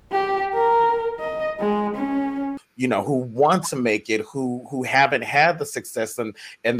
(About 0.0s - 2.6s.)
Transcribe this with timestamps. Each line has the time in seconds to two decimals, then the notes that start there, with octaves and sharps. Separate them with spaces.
0.11 G4
0.54 A#4
1.20 D#5
1.60 G#3
1.96 C#4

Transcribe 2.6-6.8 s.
you know who want to make it who who haven't had the success and and